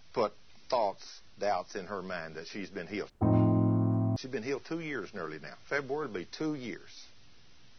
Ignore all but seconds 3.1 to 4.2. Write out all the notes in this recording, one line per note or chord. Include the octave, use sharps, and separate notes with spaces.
A2 F3 C4 D#4